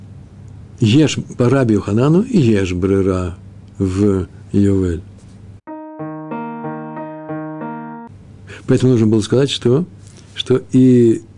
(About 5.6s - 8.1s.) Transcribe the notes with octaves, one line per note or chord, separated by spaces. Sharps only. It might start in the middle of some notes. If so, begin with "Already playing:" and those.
D#4
D#3
A#3
D#3
D#4
D#3
A#3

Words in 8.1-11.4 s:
Поэтому нужно было сказать, что, что и